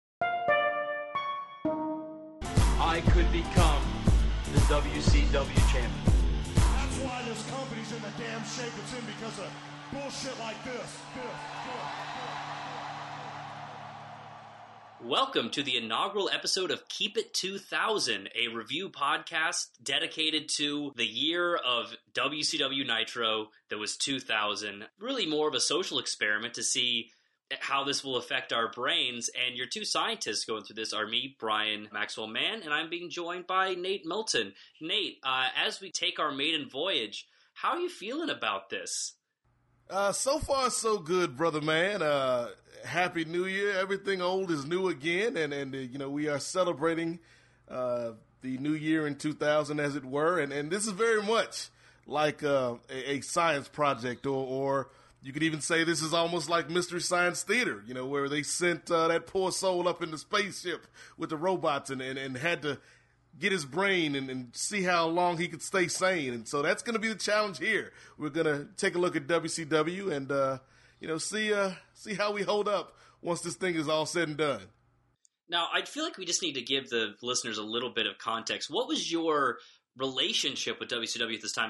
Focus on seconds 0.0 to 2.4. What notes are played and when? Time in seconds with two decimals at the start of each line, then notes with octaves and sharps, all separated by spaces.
0.21 F5
0.48 D5
1.15 C#6
1.65 D#4